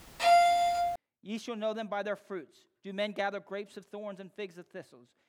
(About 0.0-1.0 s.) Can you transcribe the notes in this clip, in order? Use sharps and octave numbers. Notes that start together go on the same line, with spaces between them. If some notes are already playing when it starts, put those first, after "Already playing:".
F5